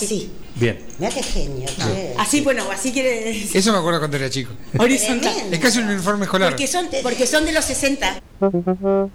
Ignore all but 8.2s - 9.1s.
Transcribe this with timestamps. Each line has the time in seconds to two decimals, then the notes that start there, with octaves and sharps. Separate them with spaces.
8.42 G3
8.54 F3
8.67 F#3
8.80 G3